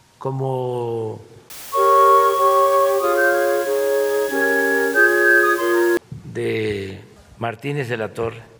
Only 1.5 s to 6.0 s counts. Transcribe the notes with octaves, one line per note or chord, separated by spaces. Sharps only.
G4 A#4 C#5 C#6
G4 C#5
F4 G#4 C#5 D#6
G6
G#6
G#6
D#4 G#4 C#5
C#4 G4 A#4 C#5
F4 G#4 C#5 G6
G#6
G6
D#6
F4 A#4 C#5 C6
A#5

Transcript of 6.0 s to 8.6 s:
de Martínez de la Torre,